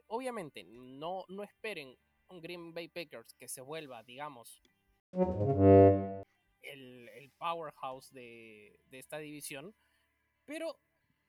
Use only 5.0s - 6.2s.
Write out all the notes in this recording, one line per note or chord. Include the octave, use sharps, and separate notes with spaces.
F#3
E2
G#2
C#3
G2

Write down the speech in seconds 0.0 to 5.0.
Obviamente, no, no esperen un Green Bay Packers que se vuelva, digamos,